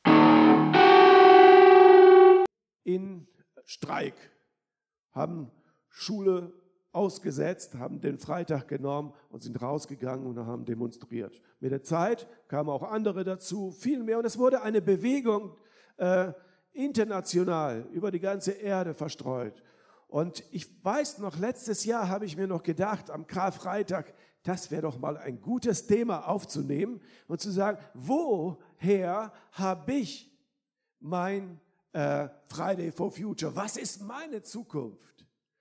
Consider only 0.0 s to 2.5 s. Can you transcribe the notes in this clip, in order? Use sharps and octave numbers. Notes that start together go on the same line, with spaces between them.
A#2 D#3
F#4 G4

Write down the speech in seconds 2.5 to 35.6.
in Streik, haben Schule ausgesetzt, haben den Freitag genommen und sind rausgegangen und haben demonstriert. Mit der Zeit kamen auch andere dazu, viel mehr. Und es wurde eine Bewegung äh, international über die ganze Erde verstreut. Und ich weiß noch, letztes Jahr habe ich mir noch gedacht, am Karfreitag, das wäre doch mal ein gutes Thema aufzunehmen und zu sagen, woher habe ich mein äh, Friday for Future. Was ist meine Zukunft?